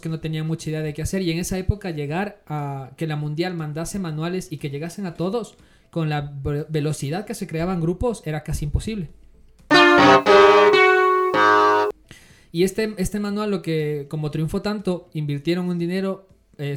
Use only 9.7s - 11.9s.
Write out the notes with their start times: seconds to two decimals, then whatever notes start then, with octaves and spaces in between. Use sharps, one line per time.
9.71 D4 F4
9.98 F#2 C3
10.26 G#2 G3 G#3
10.73 F#4
11.34 G#2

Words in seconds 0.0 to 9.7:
que no tenían mucha idea de qué hacer. Y en esa época llegar a que la mundial mandase manuales y que llegasen a todos con la ve- velocidad que se creaban grupos era casi imposible.